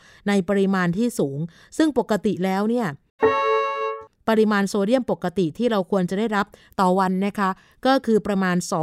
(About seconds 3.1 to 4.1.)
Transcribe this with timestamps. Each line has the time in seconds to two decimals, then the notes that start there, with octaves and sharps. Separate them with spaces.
3.23 A4 C#5 A#6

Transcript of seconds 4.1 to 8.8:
ปริมาณโซเดียมปกติที่เราควรจะได้รับต่อวันนะคะก็คือประมาณ